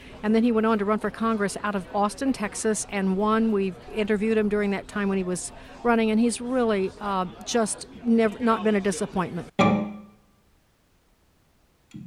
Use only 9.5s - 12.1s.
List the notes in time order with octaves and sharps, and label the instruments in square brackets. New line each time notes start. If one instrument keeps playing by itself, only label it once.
[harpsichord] D2 G#2 F#3 D5 D6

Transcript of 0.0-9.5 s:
And then he went on to run for Congress out of Austin, Texas, and won. We interviewed him during that time when he was running, and he's really uh, just never not been a disappointment.